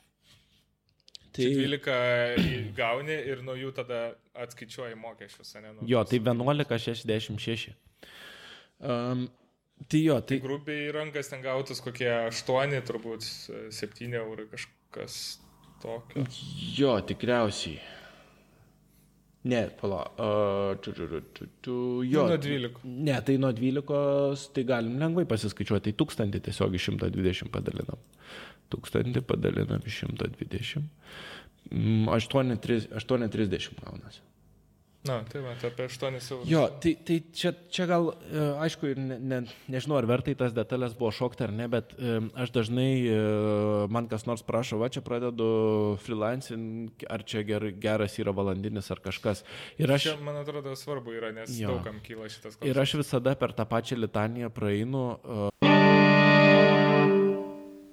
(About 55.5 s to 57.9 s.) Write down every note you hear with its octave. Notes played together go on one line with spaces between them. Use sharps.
D3 G3 G#3 D4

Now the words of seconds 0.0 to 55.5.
Tai 12 gauni ir nuo jų tada atskaičiuoji mokesčius, ne? Jo, tai 11,66. Um, Tai jo, tai... tai grubiai rankas ten gautus kokie 8, turbūt 7 eurų kažkas tokio. Jo, tikriausiai. Ne, pala. Uh, tu, tu, tu, tu, jo. Nu, nuo 12. Ne, tai nuo 12 tai galim lengvai pasiskaičiuoti. Tai 1000 tiesiog iš 120 padalinam. 1000 padalinam iš 120. 8,30 8, gaunasi. Na, tai va, apie 8 eurų. Jo, tai, tai čia, čia gal, e, aišku, ne, ne, nežinau, ar vertai tas detalės buvo šokti ar ne, bet e, aš dažnai, e, man kas nors prašo, va, čia pradedu freelancing, ar čia ger, geras yra valandinis ar kažkas. Ir aš, čia, man atrodo, svarbu yra, nes jo. daugam kyla šitas klausimas. Ir aš visada per tą pačią litaniją praeinu,